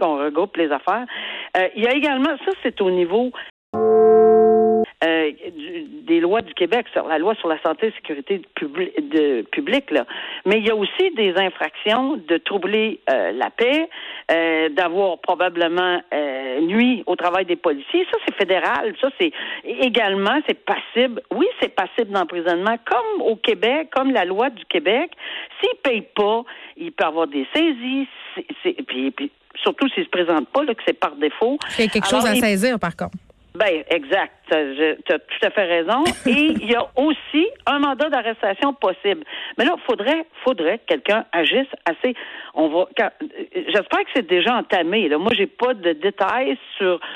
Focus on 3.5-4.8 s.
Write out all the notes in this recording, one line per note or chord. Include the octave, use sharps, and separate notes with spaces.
A2 F4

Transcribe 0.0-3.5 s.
qu'on regroupe les affaires. Euh, il y a également, ça, c'est au niveau